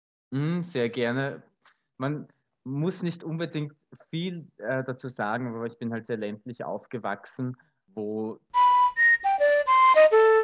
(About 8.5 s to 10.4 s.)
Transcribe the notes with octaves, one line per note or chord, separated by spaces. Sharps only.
B5
A#6
G5
D5
C6
D#5
A4